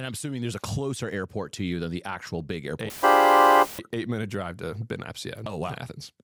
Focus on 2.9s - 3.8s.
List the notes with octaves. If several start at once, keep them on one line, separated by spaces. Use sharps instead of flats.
D4 F4 G4 G#4 C5 B5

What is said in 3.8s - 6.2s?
Eight, eight minute drive to Ben Epps. Oh wow, Athens.